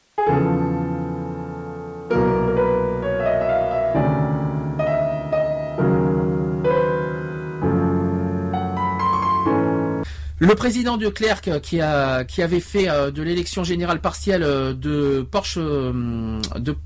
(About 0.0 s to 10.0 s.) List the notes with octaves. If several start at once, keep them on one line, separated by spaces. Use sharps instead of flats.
G#4
E2 C#3 F3 A4
C2 B2 F#3 A#3 A#4
A#4
B4
C#5
E5
D#5
E5
F5
E5
D2 C3 D#3 G#3 C#4 D5
D#5
E5
D#5
D#2 C#3 F#3 A#4
B4
C5
F#2 C#3 F3 A3
F#5
B5
C6
C#6
C6
G#2 E3 A3 C#4 C#6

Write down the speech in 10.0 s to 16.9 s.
Le président de qui, a, qui avait fait euh, de l'élection générale partielle euh, de Porsche, euh, de